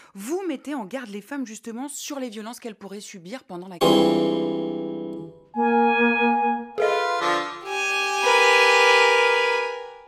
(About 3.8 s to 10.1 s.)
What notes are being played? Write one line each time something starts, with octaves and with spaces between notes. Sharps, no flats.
G2 E3 G3 G#3 C4 F4
A#3 G#5
F4 G#4 A4 B4 D#5
D3 F3
G4 G#5
A#4 B4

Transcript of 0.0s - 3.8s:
vous mettez en garde les femmes justement sur les violences qu'elles pourraient subir pendant la